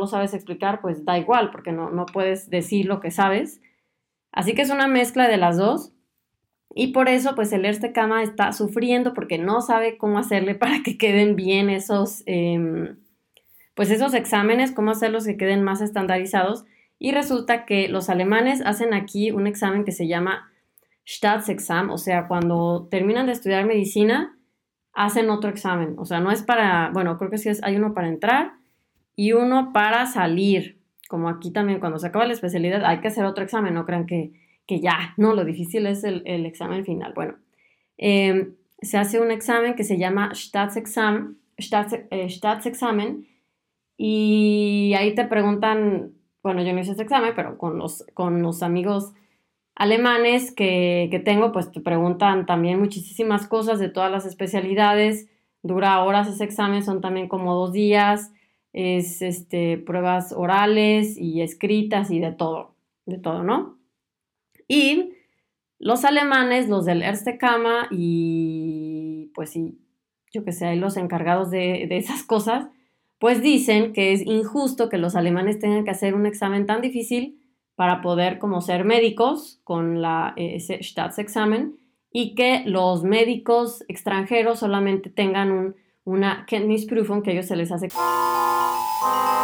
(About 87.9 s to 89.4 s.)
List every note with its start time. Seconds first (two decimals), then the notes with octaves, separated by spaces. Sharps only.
87.95 B2 B3 F4 A5
88.08 B5
88.22 A5
88.35 G#5
88.48 A5
88.61 B5
88.75 A5
88.89 A5
89.01 B2 G#3 C4 C6
89.14 B5
89.26 A5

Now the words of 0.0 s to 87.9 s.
lo sabes explicar, pues da igual, porque no, no puedes decir lo que sabes. Así que es una mezcla de las dos. Y por eso, pues el Erste Kama está sufriendo porque no sabe cómo hacerle para que queden bien esos, em, pues esos exámenes, cómo hacerlos que queden más estandarizados. Y resulta que los alemanes hacen aquí un examen que se llama Staatsexam, o sea, cuando terminan de estudiar medicina, hacen otro examen. O sea, no es para, bueno, creo que sí es, hay uno para entrar y uno para salir. Como aquí también cuando se acaba la especialidad hay que hacer otro examen, no crean que, que ya, no, lo difícil es el, examen final. Bueno, em, se hace un examen que se llama Staatsexamen, eh, Staatsexamen y ahí te preguntan, bueno, yo no hice ese examen, pero con los, con los amigos alemanes que, tengo, pues te preguntan también muchísimas cosas de todas las especialidades. Dura horas ese examen, son también como dos días. Es este, pruebas orales y escritas y de todo, de todo, ¿no? Y los alemanes, los del Erste Kammer y pues sí, yo que sé, los encargados de, de esas cosas, pues dicen que es injusto que los alemanes tengan que hacer un examen tan difícil para poder como ser médicos con la, ese Staatsexamen y que los médicos extranjeros solamente tengan un, una Kenntnisprüfung que ellos se les hace